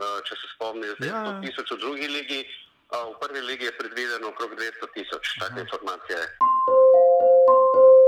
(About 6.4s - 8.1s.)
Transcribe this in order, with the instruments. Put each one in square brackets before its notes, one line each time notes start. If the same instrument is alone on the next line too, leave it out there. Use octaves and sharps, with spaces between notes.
[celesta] C6
C5
F5
C5
C6
C5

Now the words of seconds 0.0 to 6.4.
uh. če se spomniš, zdaj Ja, ja. 100 tisoč v drugi ligi, v prvi ligi je predvideno okrog 200 tisoč, take informacije.